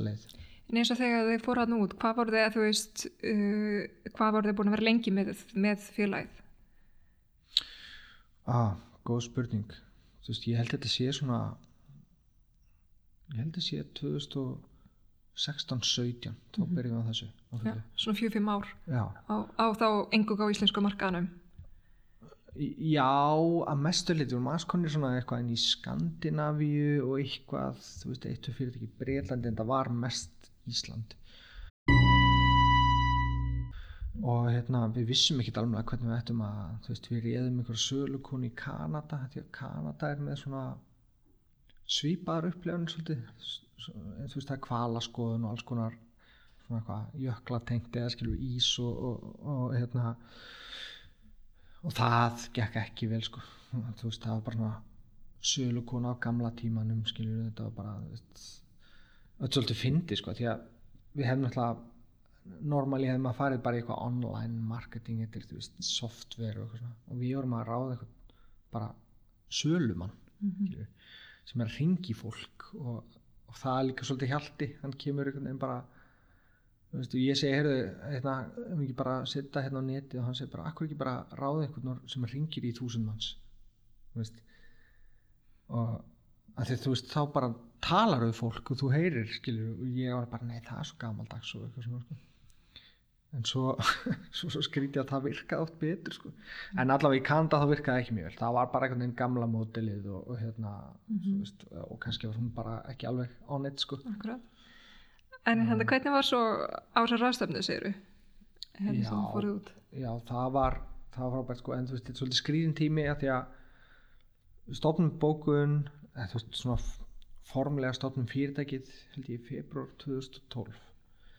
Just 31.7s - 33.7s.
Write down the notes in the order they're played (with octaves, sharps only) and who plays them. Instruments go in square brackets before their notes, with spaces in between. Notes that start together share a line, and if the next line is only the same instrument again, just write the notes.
[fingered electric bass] B1 B2 C#4 [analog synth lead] B5